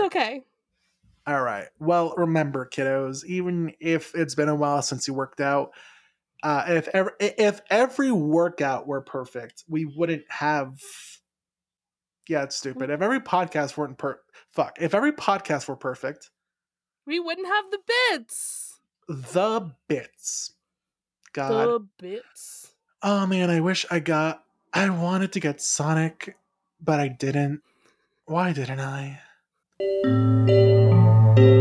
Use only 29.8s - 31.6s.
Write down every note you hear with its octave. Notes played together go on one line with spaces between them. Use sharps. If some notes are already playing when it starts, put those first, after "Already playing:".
Already playing: G4 D5
A2 C4
G4 D5
F3
C4 G4 C5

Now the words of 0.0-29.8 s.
So it's okay. All right. Well, remember, kiddos, even if it's been a while since you worked out, uh, if ever, if every workout were perfect, we wouldn't have. Yeah, it's stupid. If every podcast weren't per, fuck. If every podcast were perfect, We wouldn't have the bits. the bits. God. The bits. Oh man, I wish I got. I wanted to get Sonic, but I didn't. Why didn't I?